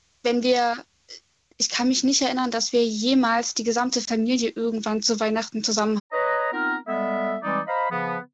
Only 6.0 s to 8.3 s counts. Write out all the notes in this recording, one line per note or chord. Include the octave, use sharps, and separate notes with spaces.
B4 C#5 D#5 A#5
B3 C4 D#4 F4 A#4
G3 G#3 B3 A4 E5
E3 G3 G#3 C4 D#4 D5
C5 D#5 F5 A#5 B5
C#3 F3 B3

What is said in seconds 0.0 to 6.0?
wenn wir, ich kann mich nicht erinnern, dass wir jemals die gesamte Familie irgendwann zu Weihnachten zusammen